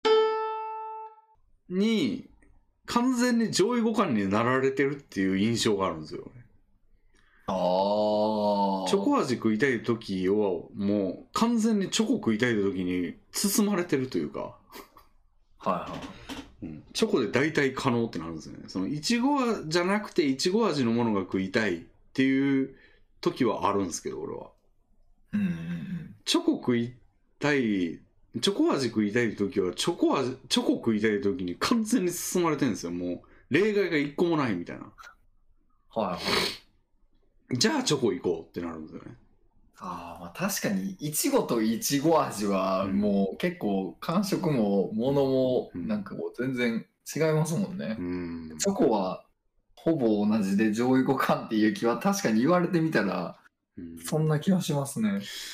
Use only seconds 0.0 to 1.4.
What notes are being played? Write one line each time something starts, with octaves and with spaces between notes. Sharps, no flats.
A4